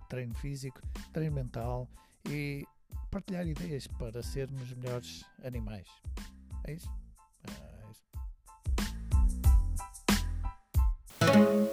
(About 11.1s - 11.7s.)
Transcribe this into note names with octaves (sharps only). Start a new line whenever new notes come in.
E3
C#4
G#3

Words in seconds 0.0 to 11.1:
treino físico, treino mental e partilhar ideias para sermos melhores animais. É isso? É isso.